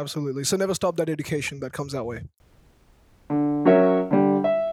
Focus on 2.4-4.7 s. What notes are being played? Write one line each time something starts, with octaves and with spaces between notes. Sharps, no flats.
D3
F#3 C#4 A#4 C#5 E5
D3 G3
E5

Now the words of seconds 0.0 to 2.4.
Absolutely. So never stop that education that comes that way.